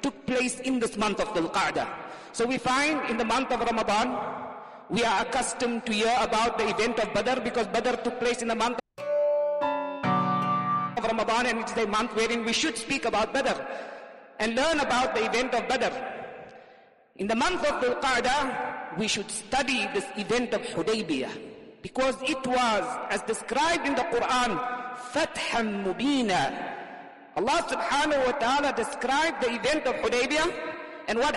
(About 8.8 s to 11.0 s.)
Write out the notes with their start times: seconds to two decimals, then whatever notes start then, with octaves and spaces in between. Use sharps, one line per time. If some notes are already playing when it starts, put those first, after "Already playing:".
8.98 F#3 D4
9.61 C#4 A5 B5
10.03 B2 D3 F#3 D6
10.42 A#2 F5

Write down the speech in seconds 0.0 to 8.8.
took place in this month of Dhul Qa'dah. So we find in the month of Ramadan, we are accustomed to hear about the event of Badr because Badr took place in the month